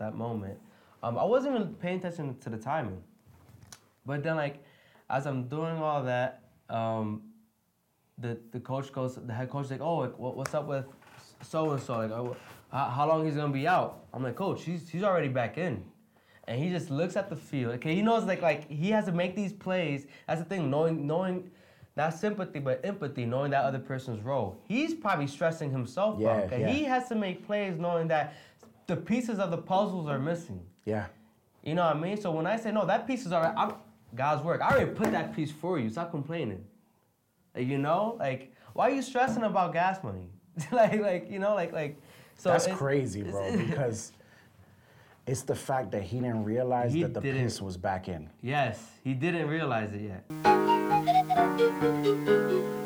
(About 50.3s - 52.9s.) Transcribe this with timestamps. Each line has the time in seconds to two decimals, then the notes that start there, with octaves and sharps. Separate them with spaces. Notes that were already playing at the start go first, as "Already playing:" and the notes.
Already playing: D#3
50.45 G#3 D#4 F#4 A#4 G#5
50.67 A#5
50.90 D#3 G#5
51.07 F5
51.13 F#5
51.29 F#5
51.35 F#3 D4 F#4 A#4 F5
51.58 A#4
51.81 D3 A#4
52.04 G#4
52.27 G#3 B3 G#4
52.49 F#4